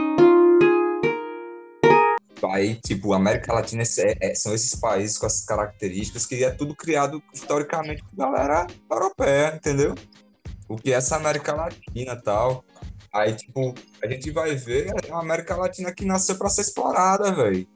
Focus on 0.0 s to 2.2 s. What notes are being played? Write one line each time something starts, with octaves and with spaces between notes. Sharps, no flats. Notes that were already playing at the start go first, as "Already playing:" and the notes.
Already playing: C#4 D#4
F4
G#4
A#4
A#4
G#4